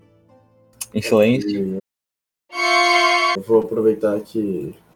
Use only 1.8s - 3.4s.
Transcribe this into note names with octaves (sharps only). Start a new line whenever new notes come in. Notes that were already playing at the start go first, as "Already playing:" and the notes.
F4 E5 C6 C#6 G6 C#7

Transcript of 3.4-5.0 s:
Eu vou aproveitar que